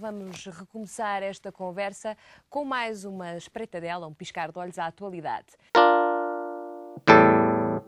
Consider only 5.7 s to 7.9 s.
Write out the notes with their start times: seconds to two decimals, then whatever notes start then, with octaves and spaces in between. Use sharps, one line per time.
5.75 D4 F4 A#4
7.08 E2 A2 G3 A4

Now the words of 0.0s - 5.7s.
Vamos recomeçar esta conversa com mais uma espreitadela, um piscar de olhos à atualidade.